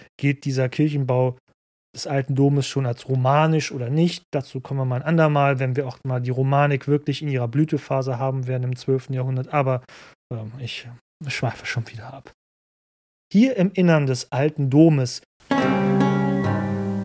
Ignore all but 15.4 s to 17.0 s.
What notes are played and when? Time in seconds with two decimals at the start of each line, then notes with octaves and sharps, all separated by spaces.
15.51 C#4
15.58 C#2 C#3 G3 C4
16.00 C#4
16.44 G#2 G3